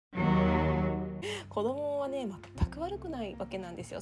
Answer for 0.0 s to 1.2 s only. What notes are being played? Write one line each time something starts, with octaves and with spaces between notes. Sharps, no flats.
D#2 F#3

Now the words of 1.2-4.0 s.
子供はね全く悪くないわけなんですよ。